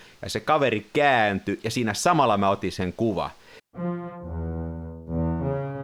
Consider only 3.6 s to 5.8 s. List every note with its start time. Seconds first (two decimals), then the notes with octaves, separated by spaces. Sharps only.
3.77 F3
4.22 E2
5.09 E2
5.45 C#3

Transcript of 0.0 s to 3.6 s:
ja se kaveri kääntyi, ja siinä samalla mä otin sen kuva.